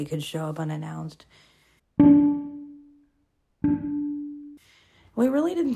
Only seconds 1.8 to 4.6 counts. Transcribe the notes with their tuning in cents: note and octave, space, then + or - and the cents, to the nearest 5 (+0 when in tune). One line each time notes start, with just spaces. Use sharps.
D4 -25
D4 -10